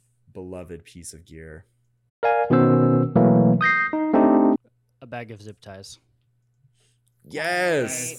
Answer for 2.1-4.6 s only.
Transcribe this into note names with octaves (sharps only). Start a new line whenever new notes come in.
A#4 D5 F5 G#5
B2 D#3 B3 C#4 C5 E6
B2 E3 F#3 A3 A#3
D#6 G6 A#6 C7
D#4
A3 C4 D4 D#4 G4